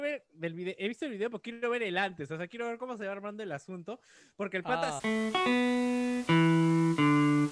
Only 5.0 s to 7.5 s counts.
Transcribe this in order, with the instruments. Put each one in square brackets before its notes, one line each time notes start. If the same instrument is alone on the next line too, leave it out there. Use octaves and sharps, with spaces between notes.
[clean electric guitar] A3
F#4
B3
E3
D3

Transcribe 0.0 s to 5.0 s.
ver del video, he visto el video, pero quiero ver el antes, o sea, quiero ver cómo se va armando el asunto, porque el pata Ah.